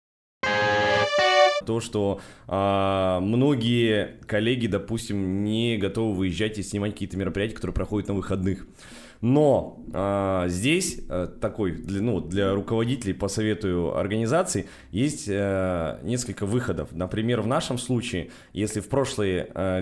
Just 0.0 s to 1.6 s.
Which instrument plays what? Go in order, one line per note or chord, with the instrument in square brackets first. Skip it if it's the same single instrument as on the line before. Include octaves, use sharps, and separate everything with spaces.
[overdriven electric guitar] G#4 C5
[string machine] D5
[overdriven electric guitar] F#4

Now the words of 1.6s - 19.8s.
то, что а, многие коллеги, допустим, не готовы выезжать и снимать какие-то мероприятия, которые проходят на выходных. Но э, здесь э, такой, для, ну, для руководителей по совету организаций есть э, несколько выходов. Например, в нашем случае, если в прошлые э,